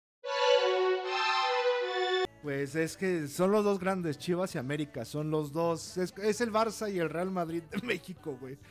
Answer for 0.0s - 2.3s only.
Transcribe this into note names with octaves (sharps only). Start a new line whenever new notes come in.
B4 C#5 A5 B5 F6 F#6
F#4
G5 A5 C6 D#6 E6 A6
B4
F#4 A6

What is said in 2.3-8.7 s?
Pues es que son los dos grandes, Chivas y América. Son los dos. Es, es el Barça y el Real Madrid de México, güey.